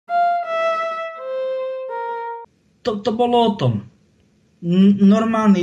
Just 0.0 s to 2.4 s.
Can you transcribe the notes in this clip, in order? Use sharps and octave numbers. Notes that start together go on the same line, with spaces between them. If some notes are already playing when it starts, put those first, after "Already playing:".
F5
E5
C5
A#4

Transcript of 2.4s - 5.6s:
To, to bolo o tom. N- normálni